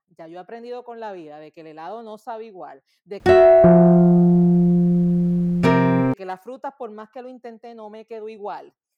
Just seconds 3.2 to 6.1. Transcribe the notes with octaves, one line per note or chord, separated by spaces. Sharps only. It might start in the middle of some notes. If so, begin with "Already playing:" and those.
F#4 E5
F3
C3 C4 A#4